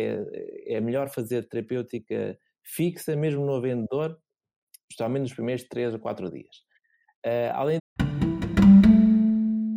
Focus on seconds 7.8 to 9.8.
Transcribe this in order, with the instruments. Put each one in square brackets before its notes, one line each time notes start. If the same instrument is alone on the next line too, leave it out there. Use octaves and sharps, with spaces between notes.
[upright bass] D3
E3
F3
F3
G3
A3